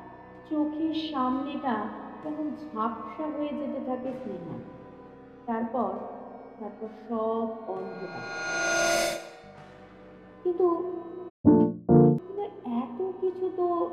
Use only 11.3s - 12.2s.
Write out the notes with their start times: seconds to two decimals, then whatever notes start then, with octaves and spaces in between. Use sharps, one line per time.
11.44 A#2 F3 A3 D4
11.89 D3 F3 A#3